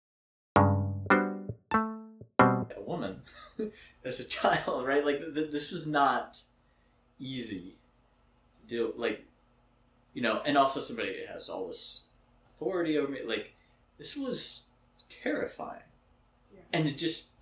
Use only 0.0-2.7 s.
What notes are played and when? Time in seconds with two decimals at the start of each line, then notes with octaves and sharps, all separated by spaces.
0.56 G2 C#3 G#3
1.10 G3 B3 D4 F#4 C5
1.71 A3 A5
2.39 B2 G3 B3 C4 C5